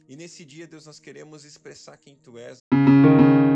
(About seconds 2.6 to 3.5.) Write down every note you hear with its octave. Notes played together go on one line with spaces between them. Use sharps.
C#3
C#3
D#3
C#3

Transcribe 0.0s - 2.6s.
E nesse dia, Deus, nós queremos expressar quem tu és.